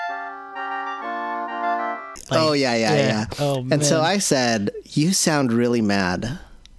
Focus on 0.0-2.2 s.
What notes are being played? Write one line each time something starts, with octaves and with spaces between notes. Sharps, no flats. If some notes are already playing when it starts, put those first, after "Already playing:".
Already playing: F5 A5
C#4 G4
C#4 G4 G5 A#5
G5 A#5
A#5 D6
A#3 D4 F4 A5 C#6
A#3 D4 F4 G5 A#5
F5 A5
E5 G5
C#4 G4